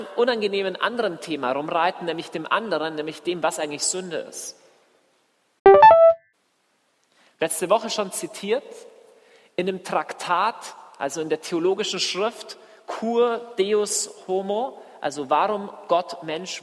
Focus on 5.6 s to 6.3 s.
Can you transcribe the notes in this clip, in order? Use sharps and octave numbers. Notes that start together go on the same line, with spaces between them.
G4
D5
A5
E5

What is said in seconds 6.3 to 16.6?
Letzte Woche schon zitiert, in dem Traktat, also in der theologischen Schrift Cur Deus Homo, also warum Gott Mensch